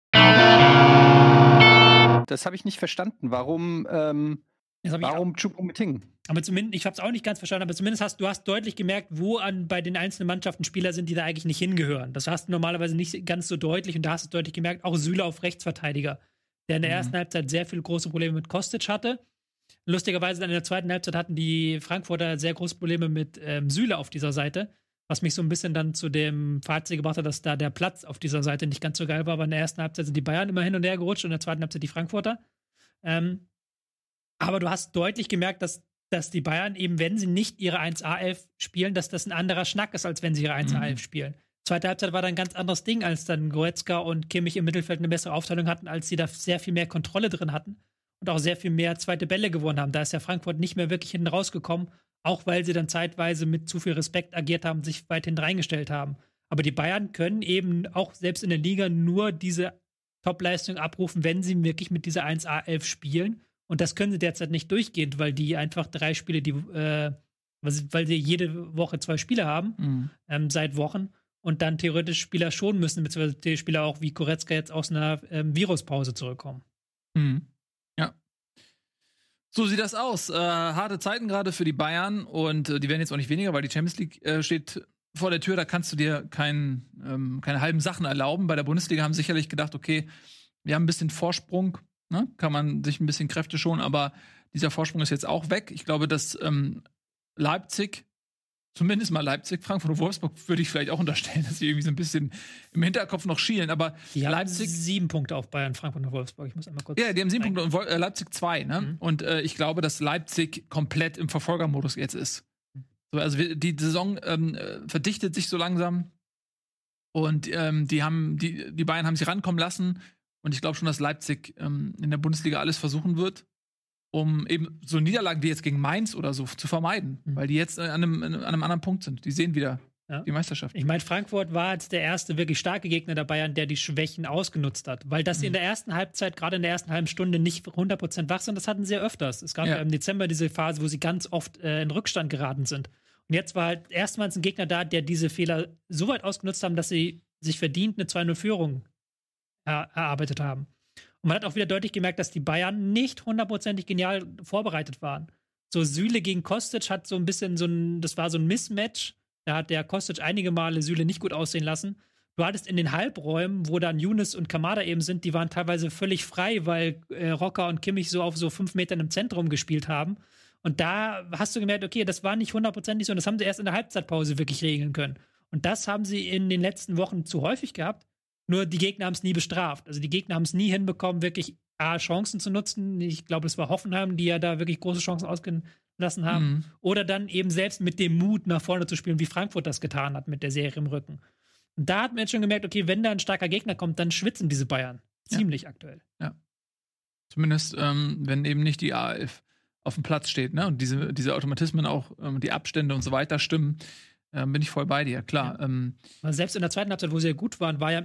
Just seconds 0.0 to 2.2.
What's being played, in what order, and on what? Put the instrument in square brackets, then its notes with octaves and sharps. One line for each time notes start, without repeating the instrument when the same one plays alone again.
[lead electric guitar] B1 [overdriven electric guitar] A3
[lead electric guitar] B2 F4
[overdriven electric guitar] C#3
A4